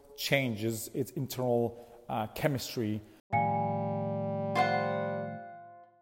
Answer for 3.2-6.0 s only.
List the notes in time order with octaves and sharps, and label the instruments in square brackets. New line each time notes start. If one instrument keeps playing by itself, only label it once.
[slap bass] A2 D#3 F3 [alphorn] G3 [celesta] F5 G#5 C#7
[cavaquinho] F4 C5 F#5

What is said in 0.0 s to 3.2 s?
changes its internal uh, chemistry